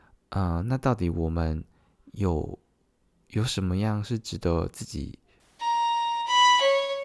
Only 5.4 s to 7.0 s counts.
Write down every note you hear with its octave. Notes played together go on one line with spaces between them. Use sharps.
A#5
B5
C#5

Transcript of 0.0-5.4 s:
呃，那到底我们有有什么样是值得自己